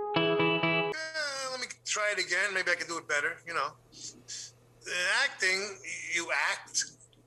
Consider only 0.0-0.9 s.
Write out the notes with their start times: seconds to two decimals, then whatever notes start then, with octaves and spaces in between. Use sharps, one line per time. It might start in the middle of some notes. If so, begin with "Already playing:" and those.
Already playing: G#4
0.16 E3 E4
0.39 E3 E4
0.63 E3 E4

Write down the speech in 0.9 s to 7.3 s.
eh, let me try it again. Maybe I can do it better. You know, in acting, you act,